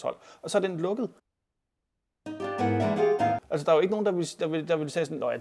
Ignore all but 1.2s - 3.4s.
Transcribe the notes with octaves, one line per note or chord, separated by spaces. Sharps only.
D#4
D4 F4 G4
G#2 B3 E4 A#4 B4 F#5
E3 G#3 A#3 D4 A#4 E5
F4 G4 G#4 F5 F#5
D#2 A2 B3 D#4 E4 F5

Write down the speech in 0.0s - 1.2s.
hold. Og så er den lukket.